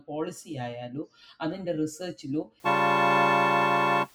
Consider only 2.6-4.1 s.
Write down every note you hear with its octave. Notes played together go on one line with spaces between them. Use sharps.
C#3 G3 F4 A5 C#6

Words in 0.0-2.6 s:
പോളിസി ആയാലോ അതിന്റെ റിസർച്ചിലോ